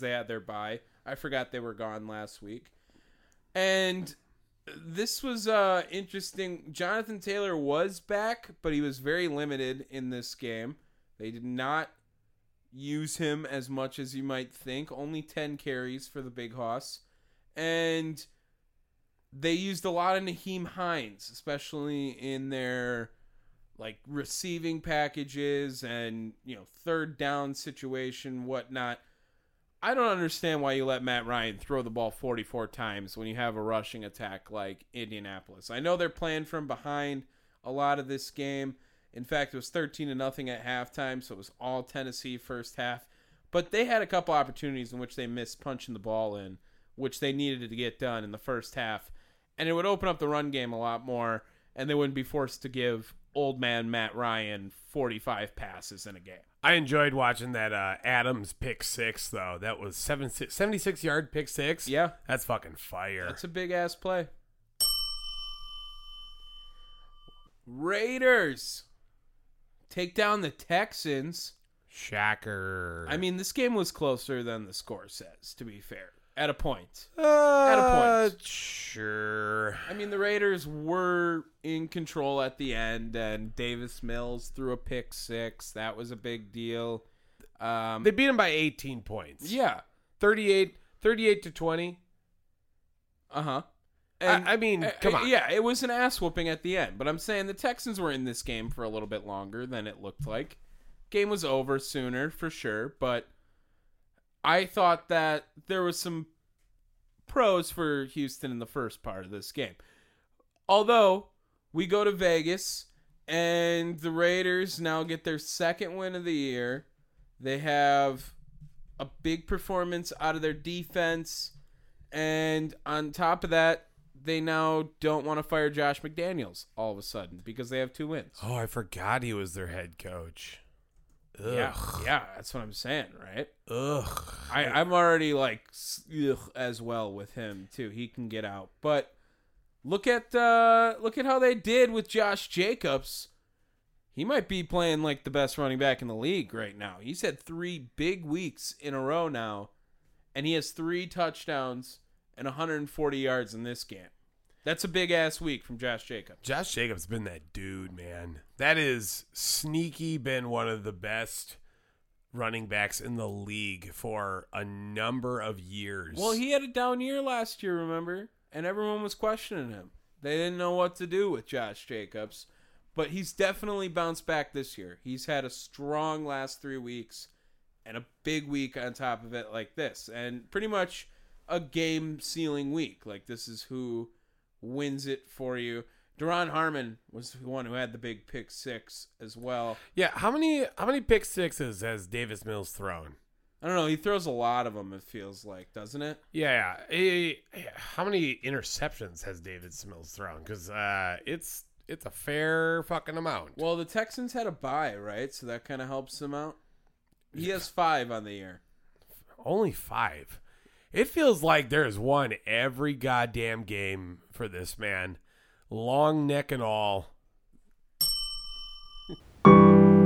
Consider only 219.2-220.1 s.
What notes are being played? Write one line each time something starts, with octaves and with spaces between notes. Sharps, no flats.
G2 E3 G3 C#6